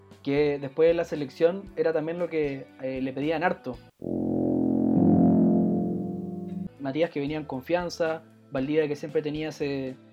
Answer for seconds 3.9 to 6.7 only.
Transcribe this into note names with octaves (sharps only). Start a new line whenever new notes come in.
F1
G2 F3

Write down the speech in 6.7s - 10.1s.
Matías que venía en confianza, Valdivia que siempre tenía ese,